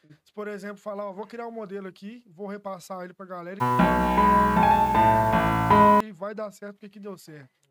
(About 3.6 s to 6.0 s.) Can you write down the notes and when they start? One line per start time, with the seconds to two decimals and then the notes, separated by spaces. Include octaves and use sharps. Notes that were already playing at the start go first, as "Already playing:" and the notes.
Already playing: B2 B5
3.79 B1
4.17 G#3 B5
4.56 B1 A5
4.63 G#5
4.71 A5
4.95 A2 A5
5.33 A1
5.70 G#3 B5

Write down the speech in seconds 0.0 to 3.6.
Se, por exemplo, falar, ó, vou criar um modelo aqui, vou repassar ele pra galera